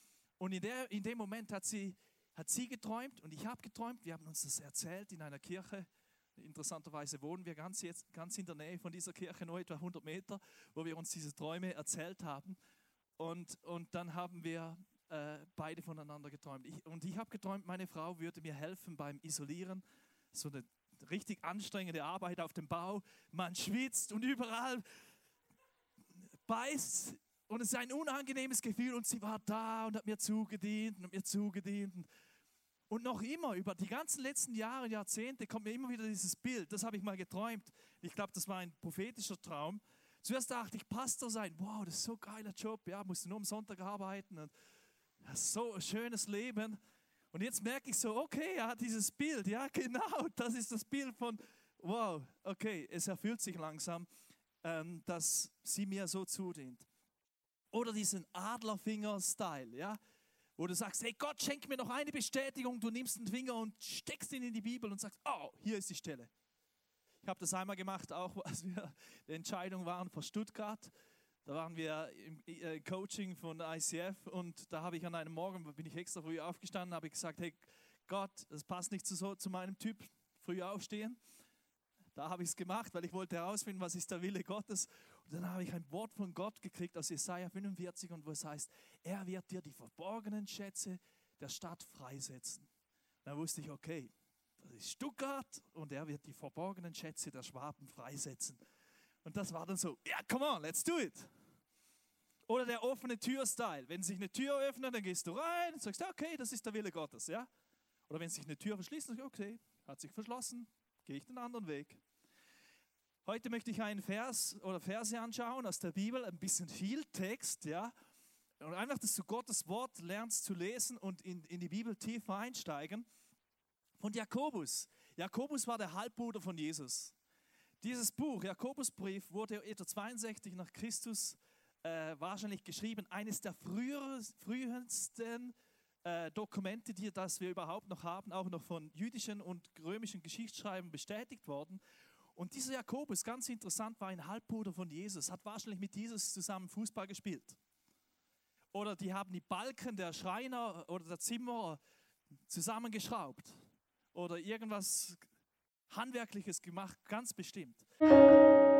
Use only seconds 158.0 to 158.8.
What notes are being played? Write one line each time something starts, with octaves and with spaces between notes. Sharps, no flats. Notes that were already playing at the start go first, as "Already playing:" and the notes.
Already playing: D#4
C#4
D#4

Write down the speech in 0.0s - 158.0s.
Und in, der, in dem Moment hat sie, hat sie geträumt und ich habe geträumt. Wir haben uns das erzählt in einer Kirche Interessanterweise wohnen wir ganz, jetzt, ganz in der Nähe von dieser Kirche, nur etwa 100 Meter, wo wir uns diese Träume erzählt haben. Und, und dann haben wir äh, beide voneinander geträumt. Ich, und ich habe geträumt, meine Frau würde mir helfen beim Isolieren. So eine richtig anstrengende Arbeit auf dem Bau. Man schwitzt und überall beißt. Und es ist ein unangenehmes Gefühl. Und sie war da und hat mir zugedient und hat mir zugedient. Und noch immer, über die ganzen letzten Jahre, Jahrzehnte, kommt mir immer wieder dieses Bild. Das habe ich mal geträumt. Ich glaube, das war ein prophetischer Traum. Zuerst dachte ich, Pastor sein, wow, das ist so ein geiler Job. Ja, musst du nur am Sonntag arbeiten. Und so ein schönes Leben. Und jetzt merke ich so, okay, ja, dieses Bild, ja, genau, das ist das Bild von, wow, okay, es erfüllt sich langsam, ähm, dass sie mir so zudient. Oder diesen Adlerfinger-Style, ja wo du sagst, hey Gott, schenk mir noch eine Bestätigung, du nimmst den Finger und steckst ihn in die Bibel und sagst, oh, hier ist die Stelle. Ich habe das einmal gemacht, auch als wir die Entscheidung waren vor Stuttgart. Da waren wir im äh, Coaching von ICF und da habe ich an einem Morgen, bin ich extra früh aufgestanden, habe ich gesagt, hey Gott, das passt nicht zu, zu meinem Typ, früh aufstehen. Da habe ich es gemacht, weil ich wollte herausfinden, was ist der Wille Gottes. Und dann habe ich ein Wort von Gott gekriegt aus Jesaja 45 und wo es heißt, er wird dir die verborgenen Schätze der Stadt freisetzen. dann wusste ich, okay, das ist Stuttgart und er wird die verborgenen Schätze der Schwaben freisetzen. Und das war dann so, ja, come on, let's do it. Oder der offene Tür-Style. Wenn sich eine Tür öffnet, dann gehst du rein und sagst, okay, das ist der Wille Gottes. Ja? Oder wenn sich eine Tür verschließt, dann sagst du, okay, hat sich verschlossen, gehe ich den anderen Weg. Heute möchte ich einen Vers oder Verse anschauen aus der Bibel, ein bisschen viel Text, ja. Und einfach, dass du Gottes Wort lernst zu lesen und in, in die Bibel tiefer einsteigen. Von Jakobus. Jakobus war der Halbbruder von Jesus. Dieses Buch, Jakobusbrief, wurde etwa 62 nach Christus äh, wahrscheinlich geschrieben. Eines der frühesten äh, Dokumente, die das wir überhaupt noch haben, auch noch von jüdischen und römischen Geschichtsschreiben bestätigt worden. Und dieser Jakobus, ganz interessant, war ein Halbbruder von Jesus, hat wahrscheinlich mit Jesus zusammen Fußball gespielt. Oder die haben die Balken der Schreiner oder der Zimmerer zusammengeschraubt. Oder irgendwas Handwerkliches gemacht, ganz bestimmt.